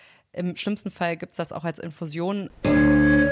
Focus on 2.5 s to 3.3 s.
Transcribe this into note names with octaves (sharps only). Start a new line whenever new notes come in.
D2 C#5